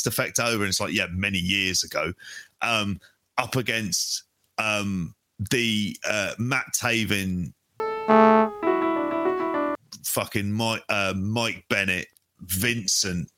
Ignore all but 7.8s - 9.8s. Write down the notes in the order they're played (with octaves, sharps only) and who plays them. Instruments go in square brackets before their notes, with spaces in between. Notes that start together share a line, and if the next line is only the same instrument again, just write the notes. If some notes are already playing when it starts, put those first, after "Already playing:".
Already playing: [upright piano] A4
[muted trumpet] A3 [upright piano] G#4
[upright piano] E4
F#4
E4
D4
E4
F#4
E4
D4